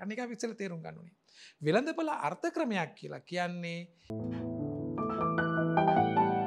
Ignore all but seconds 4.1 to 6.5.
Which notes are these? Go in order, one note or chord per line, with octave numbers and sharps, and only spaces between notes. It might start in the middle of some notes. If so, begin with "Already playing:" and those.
Already playing: A2
E2
E2
D3
E2
A3 D6
E6
E3 D6
E3 F#6
E3
G3 G5
G5
A2 F#5
G3 A5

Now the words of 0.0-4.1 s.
අනික විස්සල තේරුම් ගන්නුනේ. වෙළඳපල අර්ථ ක්‍රමයක් කියලා කියන්නේ